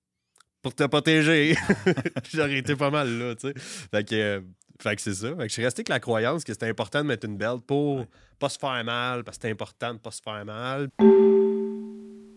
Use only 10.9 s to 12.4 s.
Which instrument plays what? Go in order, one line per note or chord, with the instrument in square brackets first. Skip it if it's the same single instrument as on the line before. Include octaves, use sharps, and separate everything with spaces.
[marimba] A3 G4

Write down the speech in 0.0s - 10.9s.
Pour te protéger. j'aurais été pas mal là, tu sais. Fait que, euh, fait que c'est ça. Fait que je suis resté avec la croyance que c'était important de mettre une belt pour Ouais. pas se faire mal, parce que c'était important de pas se faire mal.